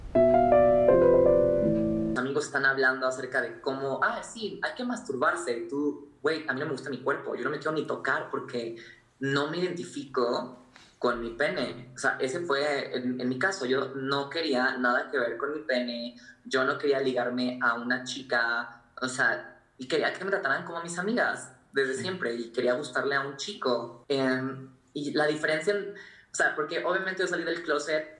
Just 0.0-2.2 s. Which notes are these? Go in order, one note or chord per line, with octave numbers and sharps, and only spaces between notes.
B2 E5
F5
D5
C3 F3 C5
B4
C5
D5
A2 E3